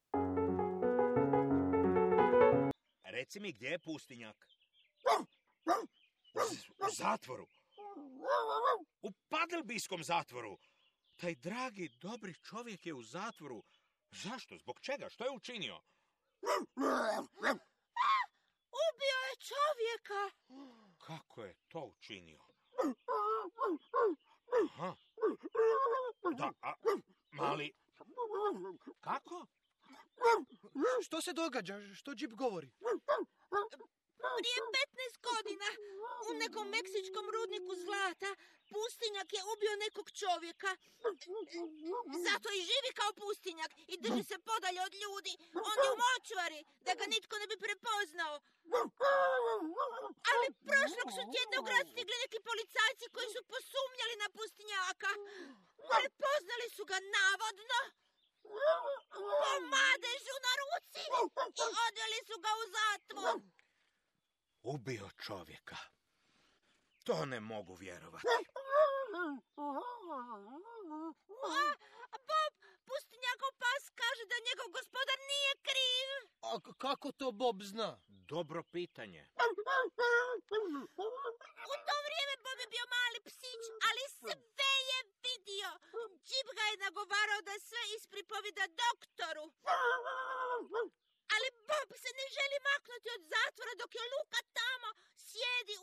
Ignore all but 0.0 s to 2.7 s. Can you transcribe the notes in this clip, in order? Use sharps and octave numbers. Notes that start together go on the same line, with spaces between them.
F#2 G#4
A4
F#3
G#4
B3 A4
G#4 B4
C#3 A4
G#4 B4
F#2
A4
F#3
A4
A4
B3 G#4 B4
B4
A4 C#5
C#3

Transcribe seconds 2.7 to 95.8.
Reci mi gdje je pustinjak? Z- U zatvoru. U Padelbijskom zatvoru. Taj dragi, dobri čovjek je u zatvoru. Zašto? Zbog čega? Što je učinio? Ubio je čovjeka. Kako je to učinio? Aha. Da, a, mali... Kako? Što se događa? Što Džip govori? Prije 15 godina u nekom meksičkom rudniku zlata pustinjak je ubio nekog čovjeka. Zato i živi kao pustinjak i drži se podalje od ljudi. On je u močvari da ga nitko ne bi prepoznao. Ali prošlog su tjedna u grad stigli neki policajci koji su posumnjali na pustinjaka. Prepoznali su ga navodno po madežu na ruci i odveli su ga u zatvor. Ubio čovjeka. To ne mogu vjerovati. A Bob, pustinjakov pas kaže da njegov gospodar nije kriv. A k- kako to Bob zna? Dobro pitanje. U to vrijeme Bob je bio mali psić, ali sve je vidio. Džip ga je nagovarao da sve ispripovida doktoru. Ali Bob se ne želi maknuti od zatvora dok je Luka tamo sjedi